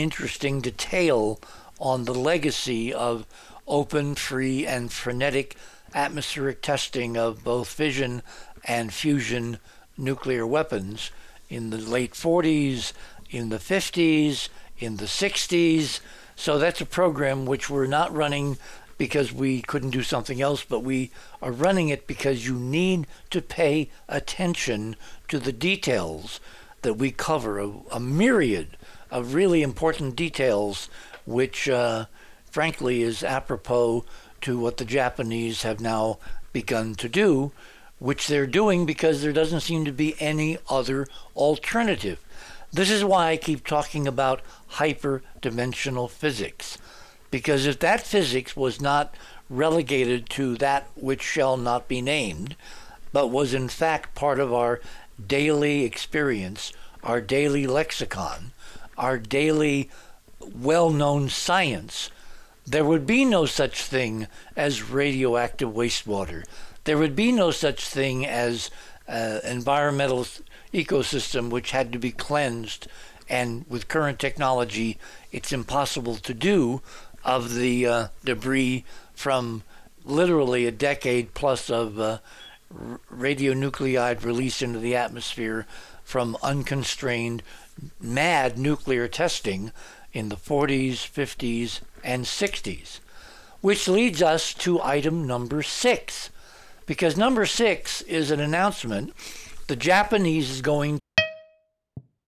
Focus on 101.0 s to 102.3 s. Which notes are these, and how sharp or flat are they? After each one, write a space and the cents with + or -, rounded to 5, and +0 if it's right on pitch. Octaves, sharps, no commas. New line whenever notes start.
D#5 +30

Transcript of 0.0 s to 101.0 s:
interesting detail on the legacy of open, free, and frenetic atmospheric testing of both fission and fusion nuclear weapons in the late 40s, in the 50s, in the 60s. So that's a program which we're not running because we couldn't do something else, but we are running it because you need to pay attention to the details that we cover, a, a myriad of really important details, which uh, frankly is apropos to what the Japanese have now begun to do, which they're doing because there doesn't seem to be any other alternative. This is why I keep talking about hyperdimensional physics. Because if that physics was not relegated to that which shall not be named, but was in fact part of our daily experience, our daily lexicon, our daily well known science, there would be no such thing as radioactive wastewater. There would be no such thing as uh, environmental ecosystem which had to be cleansed. And with current technology, it's impossible to do of the uh, debris from literally a decade plus of uh, radionuclide release into the atmosphere from unconstrained mad nuclear testing in the 40s, 50s, and 60s. Which leads us to item number six. Because number six is an announcement. The Japanese is going